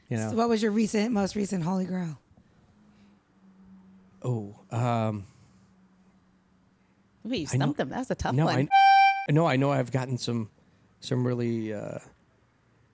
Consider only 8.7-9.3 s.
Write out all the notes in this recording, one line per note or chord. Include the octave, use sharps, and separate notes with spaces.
G5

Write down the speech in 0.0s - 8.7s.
You know. So what was your recent, most recent Holy Grail? oh, um, Ooh, you I know- stumped them. That was a tough no, one.